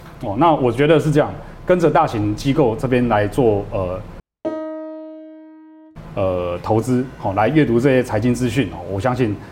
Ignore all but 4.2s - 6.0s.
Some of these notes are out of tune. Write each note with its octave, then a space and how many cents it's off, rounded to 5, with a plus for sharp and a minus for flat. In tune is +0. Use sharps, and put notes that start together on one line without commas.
D#4 +15